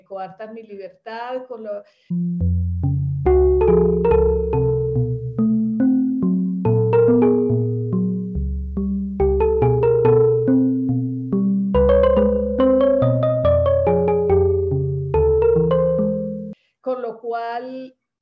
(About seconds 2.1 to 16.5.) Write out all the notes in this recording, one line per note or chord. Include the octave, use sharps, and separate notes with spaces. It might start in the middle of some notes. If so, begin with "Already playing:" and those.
Already playing: F3
F2
C#3
C#2 F#4
A4
F3 G#4
A#4
C#2 A4
C3 A4
B2
A3
C4
F#3
A#2 A4
A#4
B3
G#4
A#2
F#3
C#2
G3
C#2 G4
A4
B2 G#4
A#4
B2 A4
C4
B2
G3
C#2 B4
C#5
C5
G#3 B4
C4 C5
C#5
B2 D#5
D#5
F2 D5
C#5
F3 G#4
G#4
F2 G4
C#3
D2 A4
A#4
E3
C5
G#3